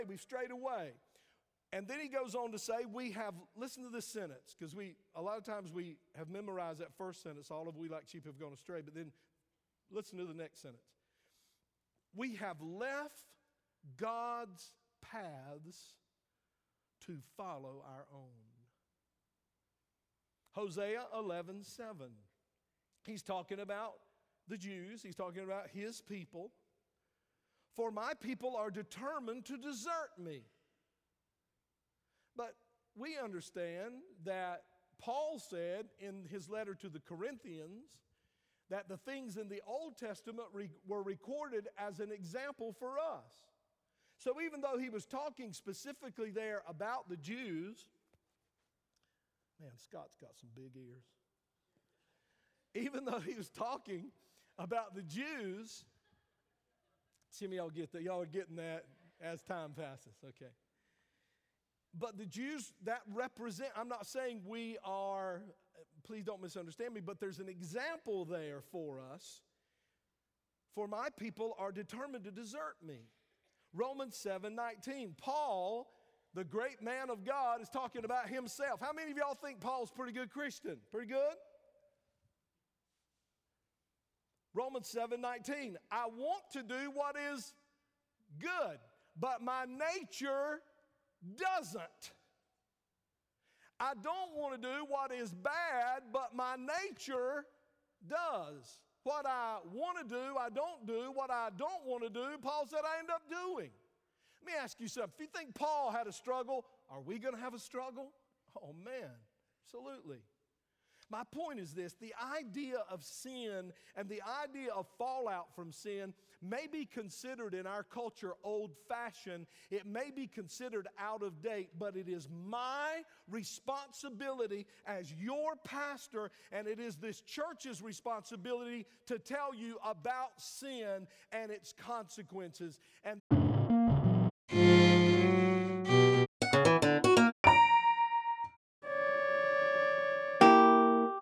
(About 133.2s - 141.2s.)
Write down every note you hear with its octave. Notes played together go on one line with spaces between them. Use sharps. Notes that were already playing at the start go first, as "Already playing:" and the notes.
F#2 A2 C#3 D4
A2 C#3
A#3
D#1 C#3
A#2 E3 F#3
G#2 F3 F4
F#3
B2 G4
F#5
C#3
E3
D3
F#4
A#3
A#5 D7
C#5 D5
A#3 E4 G4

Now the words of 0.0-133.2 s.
We've strayed away. And then he goes on to say, We have, listen to this sentence, because we, a lot of times we have memorized that first sentence, all of we like sheep have gone astray, but then listen to the next sentence. We have left God's paths to follow our own. Hosea 11 7. He's talking about the Jews, he's talking about his people. For my people are determined to desert me. But we understand that Paul said in his letter to the Corinthians that the things in the Old Testament re- were recorded as an example for us. So even though he was talking specifically there about the Jews, man, Scott's got some big ears. Even though he was talking about the Jews, some of y'all get that. Y'all are getting that as time passes. Okay. But the Jews that represent, I'm not saying we are, please don't misunderstand me, but there's an example there for us. For my people are determined to desert me. Romans 7 19. Paul, the great man of God, is talking about himself. How many of y'all think Paul's pretty good Christian? Pretty good? Romans 7 19. I want to do what is good, but my nature doesn't. I don't want to do what is bad, but my nature does. What I want to do, I don't do. What I don't want to do, Paul said I end up doing. Let me ask you something. If you think Paul had a struggle, are we going to have a struggle? Oh, man, absolutely. My point is this the idea of sin and the idea of fallout from sin may be considered in our culture old fashioned. It may be considered out of date, but it is my responsibility as your pastor, and it is this church's responsibility to tell you about sin and its consequences, and